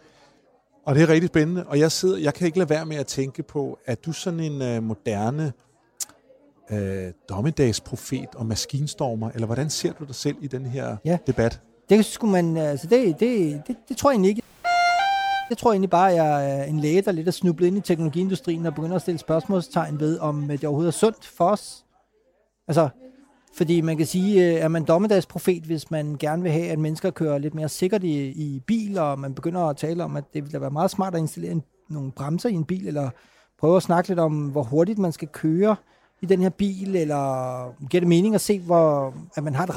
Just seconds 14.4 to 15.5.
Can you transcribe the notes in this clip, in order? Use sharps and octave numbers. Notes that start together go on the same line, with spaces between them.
F5
G5